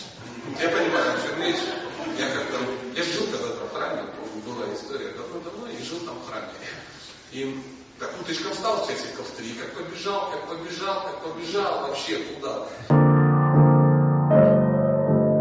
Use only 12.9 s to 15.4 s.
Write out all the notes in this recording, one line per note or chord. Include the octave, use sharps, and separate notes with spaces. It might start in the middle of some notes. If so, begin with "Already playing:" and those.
Already playing: F2 D3 F3 A#3 D5
F2 D3 F3 A#3
G1 G2 F3 A3 D#5
G1 G2 F3 A3